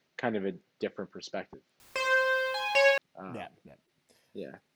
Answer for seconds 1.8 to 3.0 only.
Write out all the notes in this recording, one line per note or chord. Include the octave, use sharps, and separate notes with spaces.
C5
G#5
C#5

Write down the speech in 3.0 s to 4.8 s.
Um, yeah, yeah, yeah.